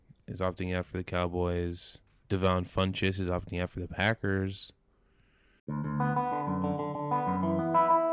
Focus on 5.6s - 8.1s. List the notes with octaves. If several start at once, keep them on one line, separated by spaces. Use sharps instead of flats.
D2
D2
B3
B3
D3
F#2
D3
D3
D3
B3
F#2
E3
B3
E4
E4